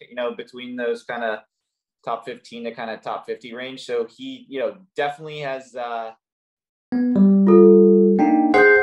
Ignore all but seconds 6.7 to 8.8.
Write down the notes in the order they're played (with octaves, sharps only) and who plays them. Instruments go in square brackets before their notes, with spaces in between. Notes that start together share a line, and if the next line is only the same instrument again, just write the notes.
[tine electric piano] B3
G3
[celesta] F4 A4
[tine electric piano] A#3 D4 D#4 [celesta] G5
[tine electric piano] G#4 C5 F#5 [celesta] G6 C7